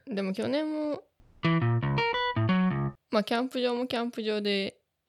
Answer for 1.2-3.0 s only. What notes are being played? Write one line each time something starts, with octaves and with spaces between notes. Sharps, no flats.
E3
A#2
C#2
A#4
B4
A2
F#3
C#2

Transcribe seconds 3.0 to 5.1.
まあキャンプ場もキャンプ場で、